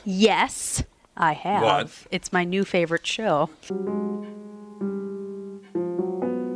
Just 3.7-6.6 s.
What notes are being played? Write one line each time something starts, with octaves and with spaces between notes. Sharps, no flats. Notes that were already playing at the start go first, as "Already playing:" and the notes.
Already playing: F#3 G3
G#3
G3
F3
F#3
B3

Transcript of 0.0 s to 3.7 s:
Yes, I have. What? It's my new favorite show.